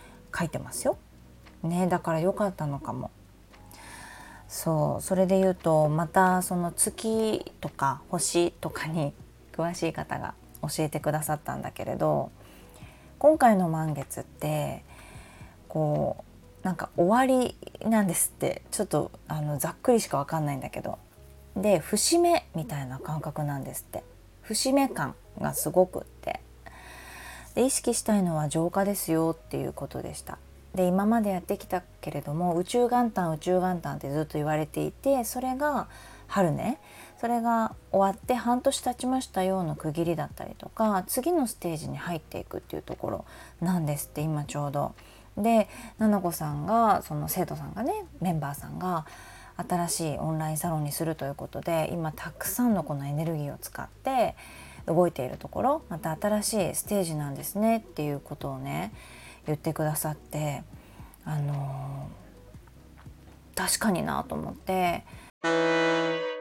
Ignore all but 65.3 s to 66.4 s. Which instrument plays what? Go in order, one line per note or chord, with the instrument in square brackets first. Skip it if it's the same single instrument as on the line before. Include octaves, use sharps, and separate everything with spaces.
[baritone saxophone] E3 [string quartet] D#4 B4 C#5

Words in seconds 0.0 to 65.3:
書いてますよ。ねだから良かったのかも。そうそれで言うとまたその月とか星とかに詳しい方が教えてくださったんだけれど今回の満月ってこうなんか終わりなんですってちょっとあのざっくりしか分かんないんだけどで節目みたいな感覚なんですって節目感がすごくって。で意識したいのは浄化ですよっていうことでした。で今までやってきたけれども宇宙元旦宇宙元旦ってずっと言われていてそれが春ね。それが終わって半年経ちましたような区切りだったりとか次のステージに入っていくっていうところなんですって今ちょうど。で菜々子さんがその生徒さんがねメンバーさんが新しいオンラインサロンにするということで今たくさんのこのエネルギーを使って動いているところまた新しいステージなんですねっていうことをね言ってくださってあのー、確かになと思って